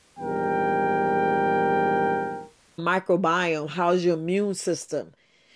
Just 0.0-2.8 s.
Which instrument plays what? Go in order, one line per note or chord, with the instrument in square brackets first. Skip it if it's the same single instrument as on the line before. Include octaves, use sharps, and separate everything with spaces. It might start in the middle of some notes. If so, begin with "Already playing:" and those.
[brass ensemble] A#1 E2 G#2 G3 A#4 G5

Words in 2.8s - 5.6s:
microbiome, how's your immune system,